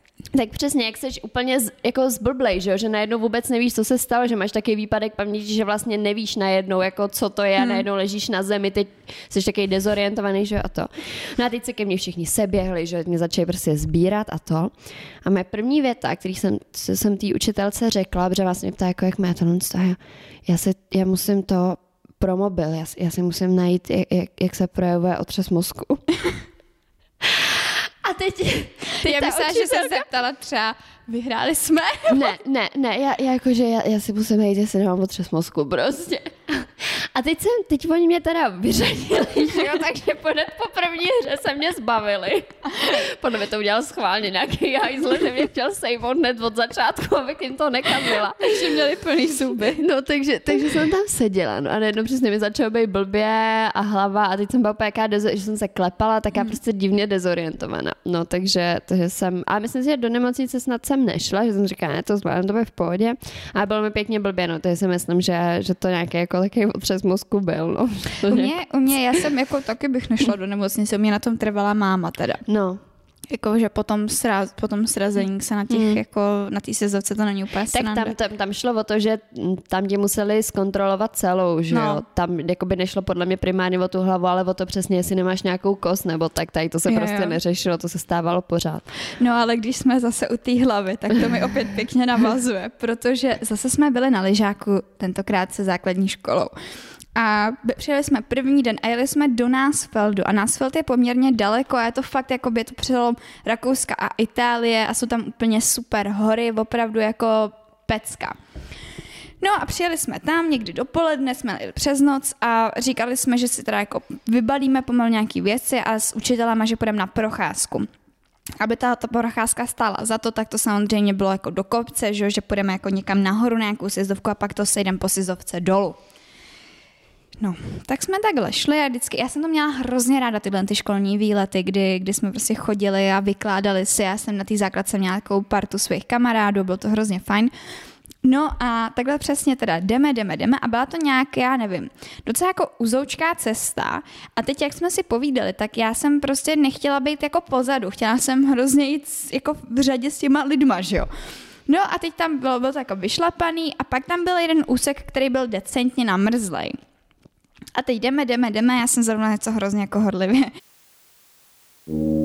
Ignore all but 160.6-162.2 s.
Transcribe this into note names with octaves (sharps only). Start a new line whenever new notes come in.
D#2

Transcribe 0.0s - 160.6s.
tak přesně, jak jsi úplně z, jako zblblej, že, že najednou vůbec nevíš, co se stalo, že máš takový výpadek paměti, že vlastně nevíš najednou, jako co to je, hmm. najednou ležíš na zemi, teď jsi takový dezorientovaný, že a to. No a teď se ke mně všichni seběhli, že mě začali prostě sbírat a to. A moje první věta, který jsem, jsem té učitelce řekla, protože vlastně ptá, jako jak má to já, já, se, já musím to pro mobil, já, já si musím najít, jak, jak, jak se projevuje otřes mozku. A teď, teď já myslela, že se zeptala třeba, vyhráli jsme? Ne, ne, ne, já, já jakože, já, já si musím najít, jestli nemám otřes mozku, prostě. A teď jsem, teď oni mě teda vyřadili, že jo, takže podat po první hře se mě zbavili. Podle mě to udělal schválně nějaký hajzle, že mě chtěl sejmout hned od začátku, abych jim to nekazila. Takže měli plný zuby. No, takže, takže jsem tam seděla, no a najednou přesně mi začalo být blbě a hlava a teď jsem byla jaká, dezo, že jsem se klepala, tak já hmm. prostě divně dezorientovaná. No, takže, takže jsem, a myslím si, že do nemocnice snad jsem nešla, že jsem říkala, ne, to zvládám, to bude v pohodě. A bylo mi pěkně blbě, no, takže si myslím, že, že to nějaký jako takový přes mozku byl. No. U, mě, u mě, já jsem jako taky bych nešla do nemocnice, u mě na tom trvala máma teda. No. Jako, že potom, sraz, potom srazení se na těch, mm. jako na té sezovce to není úplně Tak tam, tam, tam, šlo o to, že tam tě museli zkontrolovat celou, že no. jo? Tam jako by nešlo podle mě primárně o tu hlavu, ale o to přesně, jestli nemáš nějakou kost, nebo tak tady to se je, prostě jo. neřešilo, to se stávalo pořád. No ale když jsme zase u té hlavy, tak to mi opět pěkně navazuje, protože zase jsme byli na lyžáku tentokrát se základní školou. A přijeli jsme první den a jeli jsme do Násfeldu. A Násfeld je poměrně daleko a je to fakt jako by to přelom Rakouska a Itálie a jsou tam úplně super hory, opravdu jako pecka. No a přijeli jsme tam někdy dopoledne, jsme jeli přes noc a říkali jsme, že si teda jako vybalíme pomalu nějaký věci a s učitelama, že půjdeme na procházku. Aby ta, ta procházka stála za to, tak to samozřejmě bylo jako do kopce, že, že půjdeme jako někam nahoru na nějakou sjezdovku a pak to sejdeme po sjezdovce dolů. No, tak jsme takhle šli a vždycky, já jsem to měla hrozně ráda, tyhle ty školní výlety, kdy, kdy jsme prostě chodili a vykládali si, já jsem na té základce měla takovou partu svých kamarádů, bylo to hrozně fajn. No a takhle přesně teda jdeme, jdeme, jdeme a byla to nějak, já nevím, docela jako uzoučká cesta a teď jak jsme si povídali, tak já jsem prostě nechtěla být jako pozadu, chtěla jsem hrozně jít jako v řadě s těma lidma, že jo. No a teď tam bylo, bylo to jako vyšlapaný a pak tam byl jeden úsek, který byl decentně namrzlej. A teď jdeme, jdeme, jdeme, já jsem zrovna něco hrozně jako horlivě